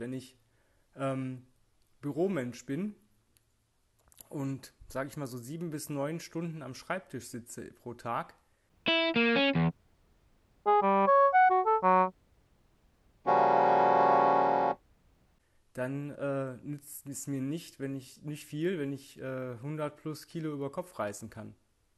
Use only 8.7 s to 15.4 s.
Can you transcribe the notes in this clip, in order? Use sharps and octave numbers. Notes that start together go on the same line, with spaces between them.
E4
A#3
C#4
E2
G#4
G3
C#5
F#5
F#4
A4
F#3
C#3 F3 G3 A#3 C#4 F#4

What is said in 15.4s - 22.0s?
dann äh, nützt es mir nicht, wenn ich nicht viel, wenn ich äh, 100 plus Kilo über Kopf reißen kann.